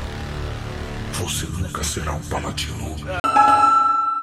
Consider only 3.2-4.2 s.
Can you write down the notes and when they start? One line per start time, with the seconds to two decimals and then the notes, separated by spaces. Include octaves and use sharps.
3.24 E6
3.36 G#5
3.48 E6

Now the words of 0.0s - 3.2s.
Você nunca será um paladino.